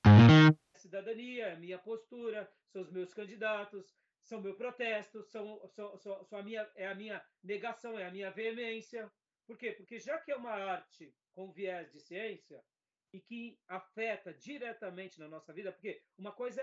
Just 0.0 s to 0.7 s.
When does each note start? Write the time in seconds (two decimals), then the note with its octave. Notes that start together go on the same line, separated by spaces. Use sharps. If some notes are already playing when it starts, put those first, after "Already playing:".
0.06 G#2
0.17 A#2
0.29 D#3